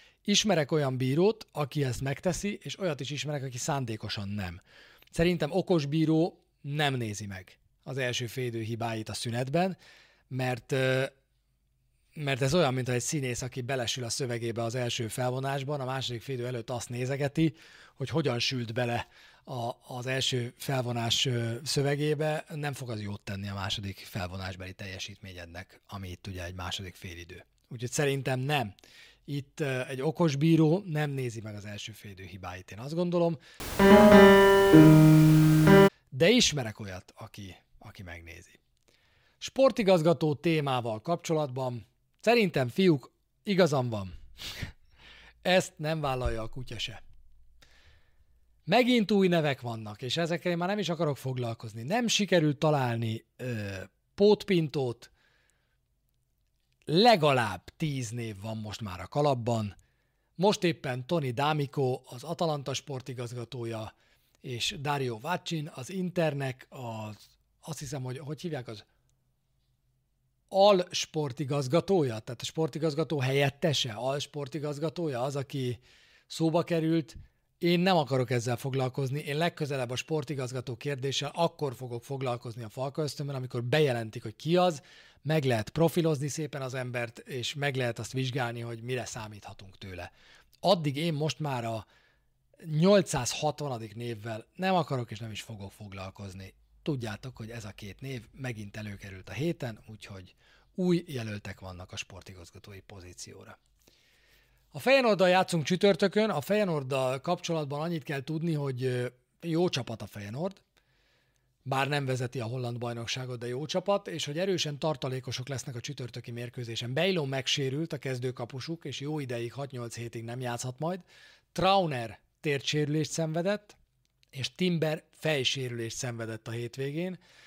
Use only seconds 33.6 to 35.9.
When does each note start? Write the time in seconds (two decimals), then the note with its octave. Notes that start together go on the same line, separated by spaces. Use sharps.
33.79 G3
33.90 G#3
34.01 G#3
34.12 G3
34.73 D#3
35.67 G3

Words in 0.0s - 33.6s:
Ismerek olyan bírót, aki ezt megteszi, és olyat is ismerek, aki szándékosan nem. Szerintem okos bíró nem nézi meg az első félidő hibáit a szünetben, mert mert ez olyan, mint egy színész, aki belesül a szövegébe az első felvonásban, a második félidő előtt azt nézegeti, hogy hogyan sült bele a, az első felvonás szövegébe, nem fog az jót tenni a második felvonásbeli teljesítményednek, ami itt ugye egy második félidő. Úgyhogy szerintem nem. Itt egy okos bíró nem nézi meg az első félidő hibáit, én azt gondolom,